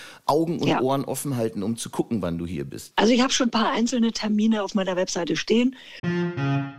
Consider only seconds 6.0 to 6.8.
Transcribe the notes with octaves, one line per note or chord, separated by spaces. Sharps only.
F3
C#3